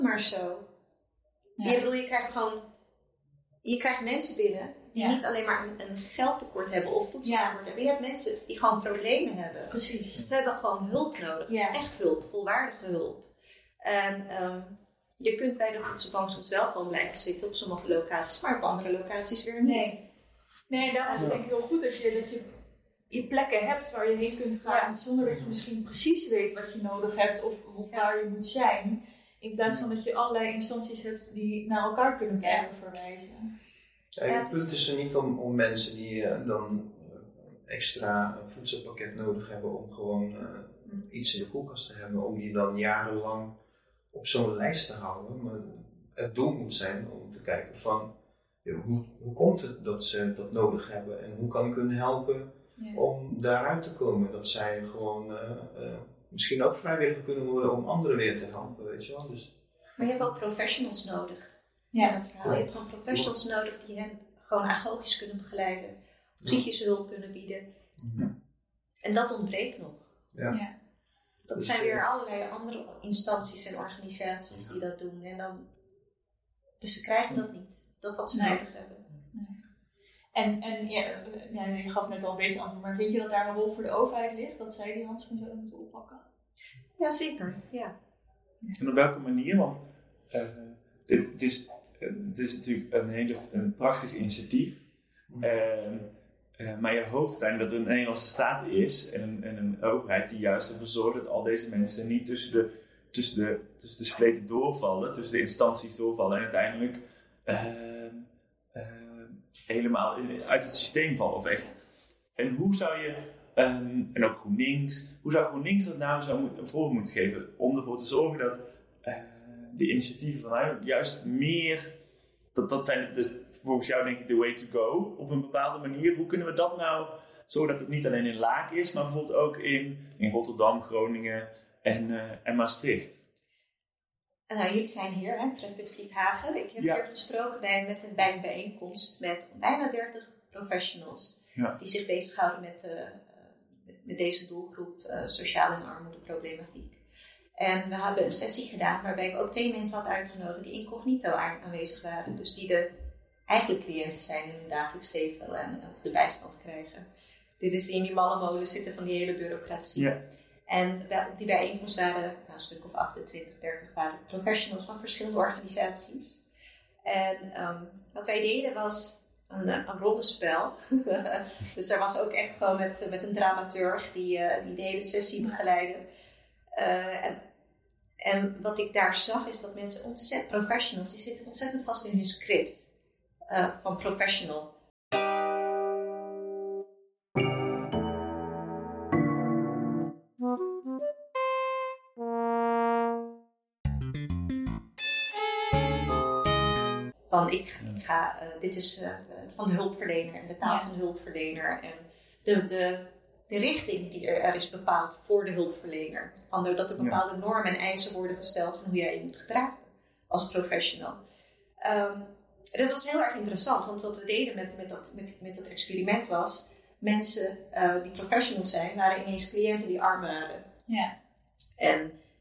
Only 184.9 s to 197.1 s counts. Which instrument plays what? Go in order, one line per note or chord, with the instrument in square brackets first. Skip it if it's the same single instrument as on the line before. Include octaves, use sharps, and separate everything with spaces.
[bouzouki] G3 D#4 G4 B4
[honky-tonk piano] G#1 C3 C#7 D7 F7
E2 A3 F#7
A#2 D3 E3 F4 C#6 B6
[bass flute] B3
F#4
C4
D5
[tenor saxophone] C5
[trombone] A#3
[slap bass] C#2
C3
D3
F2
C4
A1
[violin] A6 E7
G#4 A4
[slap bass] D2 D3 D#3 [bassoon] C#4
[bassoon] C3 [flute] D#6
[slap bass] C#2 E3 [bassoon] G#3 [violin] D#5
[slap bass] B2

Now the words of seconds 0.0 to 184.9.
maar zo. Ja. Je bedoel, je krijgt gewoon... Je krijgt mensen binnen die Ja. niet alleen maar een, een geldtekort hebben of voedseltekort hebben. Je hebt mensen die gewoon problemen hebben. Precies. Ze hebben gewoon hulp nodig. Ja. Echt hulp, volwaardige hulp. En ehm, je kunt bij de voedselbank soms wel gewoon blijven zitten op sommige locaties, maar op andere locaties weer niet. Nee. Nee, daarom is het denk ik heel goed dat je, dat je, je plekken hebt waar je heen kunt gaan, zonder dat je misschien precies weet wat je nodig hebt of hoe waar je moet zijn. In plaats van dat je allerlei instanties hebt die naar elkaar kunnen blijven verwijzen. Ja, Ja, het punt is er niet om, om mensen die eh, dan eh, extra een voedselpakket nodig hebben om gewoon eh, iets in de koelkast te hebben, om die dan jarenlang op zo'n lijst te houden. Maar het doel moet zijn om te kijken van hoe, hoe komt het dat ze dat nodig hebben en hoe kan ik hun helpen Ja. om daaruit te komen. Dat zij gewoon eh, eh, misschien ook vrijwilliger kunnen worden om anderen weer te helpen, weet je wel. Dus, Maar je hebt ook professionals nodig. Ja. in dat verhaal. Je hebt gewoon professionals nodig die hen gewoon agogisch kunnen begeleiden, psychische hulp kunnen bieden. En dat ontbreekt nog. ja. Ja. Dat Dus, zijn eh, weer allerlei andere instanties en organisaties die dat doen. En dan, dus ze krijgen dat niet. Dat wat ze Nee. nodig hebben. En, en ja, eh, ja, je gaf net al een beetje antwoord, maar vind je dat daar een rol voor de overheid ligt? Dat zij die handschoen zouden moeten oppakken? Jazeker, ja. En op welke manier? Want uh, het, het, is, het is natuurlijk een hele een prachtig initiatief. Uh, uh, maar je hoopt uiteindelijk dat er een Nederlandse staat is en een, en een overheid die juist ervoor zorgt dat al deze mensen niet tussen de, tussen de, tussen de spleten doorvallen, tussen de instanties doorvallen en uiteindelijk helemaal uit het systeem vallen. Of echt. En hoe zou je, um, en ook GroenLinks, hoe zou GroenLinks dat nou zou moet, voor moeten geven om ervoor te zorgen dat uh, de initiatieven van mij juist meer, dat, dat zijn dus volgens jou denk ik de way to go op een bepaalde manier. Hoe kunnen we dat nou zorgen dat het niet alleen in Laak is, maar bijvoorbeeld ook in, in Rotterdam, Groningen en, uh, en Maastricht? Nou, jullie zijn hier, hè, Trekput Vliethagen. Ik heb hier gesproken bij, met een, bij een bijeenkomst met bijna 30 professionals ja. die zich bezighouden met, uh, met deze doelgroep uh, sociale en armoedeproblematiek. En we hebben een sessie gedaan waarbij ik ook twee mensen had uitgenodigd die incognito aanwezig waren. Dus die de eigenlijk cliënten zijn in hun dagelijks leven en de bijstand krijgen. Dit is in die malle molen zitten van die hele bureaucratie. Ja. En op die bijeenkomst waren nou, een stuk of 28, 30 waren professionals van verschillende organisaties. En um, wat wij deden was een, een rollenspel. dus er was ook echt gewoon met, met een dramaturg die, uh, die de hele sessie begeleidde. Uh, en, en wat ik daar zag is dat mensen ontzettend, professionals, die zitten ontzettend vast in hun script uh, van professional.